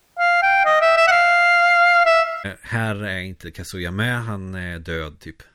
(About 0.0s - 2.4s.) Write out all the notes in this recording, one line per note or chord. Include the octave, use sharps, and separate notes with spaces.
F5
G5
D#5
E5
E5
F#5
F5
E5